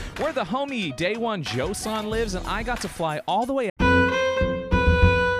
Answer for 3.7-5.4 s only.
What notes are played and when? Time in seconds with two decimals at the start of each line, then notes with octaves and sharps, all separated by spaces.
3.80 F2 B4
4.11 C5
4.41 F2
4.72 F2 B4
4.86 E2
5.02 F2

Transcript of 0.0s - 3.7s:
where the homie Day One Josan lives, and I got to fly all the way